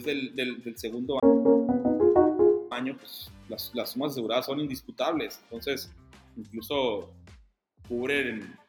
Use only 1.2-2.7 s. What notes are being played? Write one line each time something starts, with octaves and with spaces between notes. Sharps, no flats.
A#3 C#4
A#3 C#4
B3
B3 D#4
F4 G#4
D#4 F#4
F4 G#4